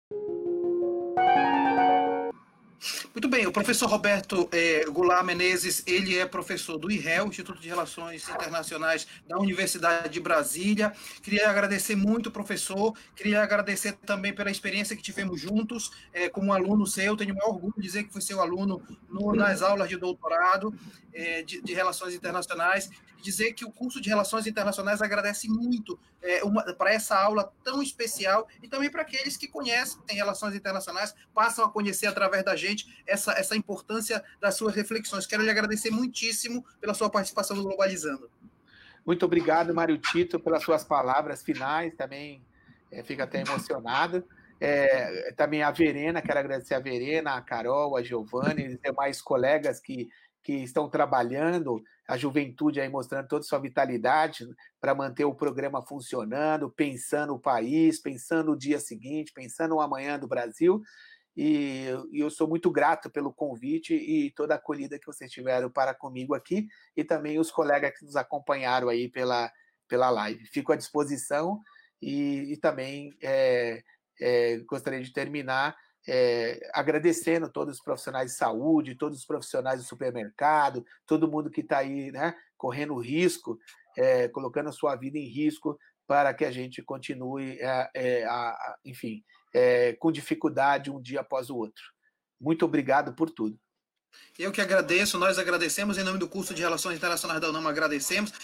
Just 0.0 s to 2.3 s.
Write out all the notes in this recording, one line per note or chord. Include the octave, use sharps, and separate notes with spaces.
G#4
F4
F4
F4
C#5
F4
A#4 F#5
G5
C#4 G#5
A#5
C#4 A5
G5
A#4
F#5
C#5
A#4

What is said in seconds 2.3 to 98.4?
Muito bem, o professor Roberto é, Goulart Menezes, ele é professor do IREL, Instituto de Relações Internacionais da Universidade de Brasília. Queria agradecer muito, professor, queria agradecer também pela experiência que tivemos juntos, é, como aluno seu, tenho o maior orgulho de dizer que fui seu aluno no, nas aulas de doutorado é, de, de, Relações Internacionais, dizer que o curso de Relações Internacionais agradece muito é, para essa aula tão especial e também para aqueles que conhecem Relações Internacionais, passam a conhecer através da gente essa, essa importância das suas reflexões. Quero lhe agradecer muitíssimo pela sua participação no Globalizando. Muito obrigado, Mário Tito, pelas suas palavras finais, também é, até emocionado. É, também a Verena, quero agradecer a Verena, a Carol, a Giovanni e demais colegas que, que estão trabalhando, a juventude aí mostrando toda a sua vitalidade para manter o programa funcionando, pensando o país, pensando o dia seguinte, pensando o amanhã do Brasil. E, e, eu sou muito grato pelo convite e toda a acolhida que vocês tiveram para comigo aqui e também os colegas que nos acompanharam aí pela, pela live. Fico à disposição e, e também é, é, gostaria de terminar é, agradecendo todos os profissionais de saúde, todos os profissionais do supermercado, todo mundo que está aí né, correndo risco, é, colocando a sua vida em risco para que a gente continue, é, é, a, enfim, é, com dificuldade um dia após o outro. Muito obrigado por tudo. Eu que agradeço, nós agradecemos, em nome do curso de Relações Internacionais da UNAMA, agradecemos.